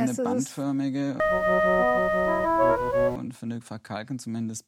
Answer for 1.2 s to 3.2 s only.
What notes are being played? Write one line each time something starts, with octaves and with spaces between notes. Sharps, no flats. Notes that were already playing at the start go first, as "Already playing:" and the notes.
Already playing: D#5
F#3
F#3
F#3
B3
F#3
F#3
E4
E4
B2 C#5
A#4
B2 B4
B2 C#5